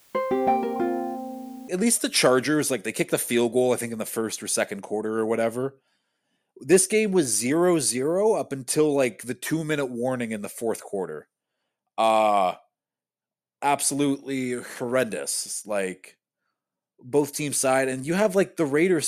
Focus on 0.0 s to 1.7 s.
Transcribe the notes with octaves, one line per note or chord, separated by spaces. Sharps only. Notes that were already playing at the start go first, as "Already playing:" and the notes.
C5
C4 G4
A#3 G5
A#4
C4 F4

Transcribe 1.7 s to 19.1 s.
at least the Chargers like they kicked the field goal I think in the first or second quarter or whatever. This game was 0-0 up until like the 2 minute warning in the fourth quarter. Uh absolutely horrendous. Like both teams side, and you have like the Raiders